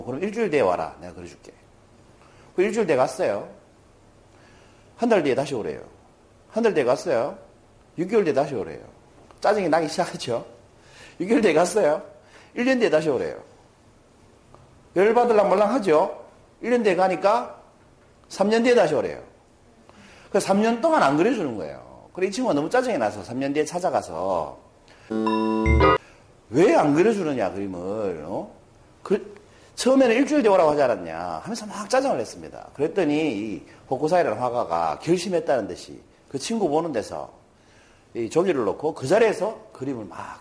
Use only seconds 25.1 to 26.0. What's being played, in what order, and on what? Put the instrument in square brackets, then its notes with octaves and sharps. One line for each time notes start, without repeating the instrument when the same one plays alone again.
[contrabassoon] A2
[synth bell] B5
[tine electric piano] D2 A#2 [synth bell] C7
[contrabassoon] D#3 [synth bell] G4 A4 C5 [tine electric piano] B5 D#6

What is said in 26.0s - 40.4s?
왜안 그려주느냐, 그림을. 어? 그, 처음에는 일주일 뒤에 오라고 하지 않았냐 하면서 막 짜증을 냈습니다. 그랬더니 이 호쿠사이라는 화가가 결심했다는 듯이 그 친구 보는 데서 이 조기를 놓고 그 자리에서 그림을 막